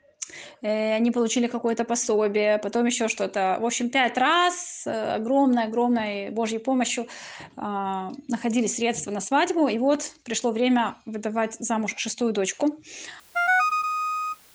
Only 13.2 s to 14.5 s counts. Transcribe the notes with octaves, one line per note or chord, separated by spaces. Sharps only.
F5
F#5
D#6
D#6
D#6